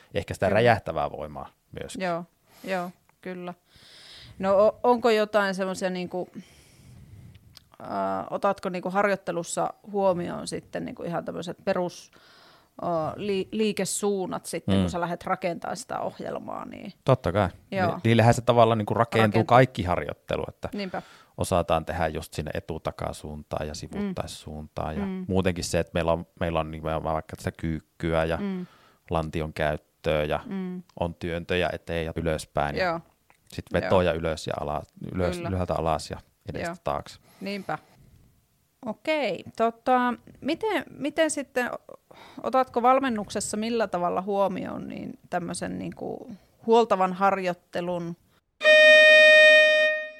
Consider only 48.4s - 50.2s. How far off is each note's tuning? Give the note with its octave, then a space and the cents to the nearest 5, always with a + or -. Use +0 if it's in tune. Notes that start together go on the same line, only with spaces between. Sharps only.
D#5 -15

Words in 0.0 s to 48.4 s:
Ehkä sitä kyllä. räjähtävää voimaa myös. Joo, joo, kyllä. No onko jotain semmoisia, niin kuin, äh, otatko niin kuin harjoittelussa huomioon sitten niin kuin ihan tämmöiset perus li- liikesuunnat sitten, mm. kun sä lähdet rakentamaan sitä ohjelmaa. Niin... Totta kai. Joo. Niillähän se tavallaan niin kuin rakentuu Rakent... kaikki harjoittelu, että Niinpä. osataan tehdä just sinne etutakasuuntaan ja sivuttaissuuntaan. Mm. Ja mm. muutenkin se, että meillä on, meillä on niin vaikka sitä kyykkyä ja mm. lantion käyttöä ja mm. on työntöjä eteen ja ylöspäin. Ja sitten vetoja Joo. ylös ja alas, ylös, ylhäältä alas ja edestä Joo. taakse. Niinpä. Okei. Tota, miten, miten sitten, otatko valmennuksessa millä tavalla huomioon niin tämmöisen niin kuin huoltavan harjoittelun, mm.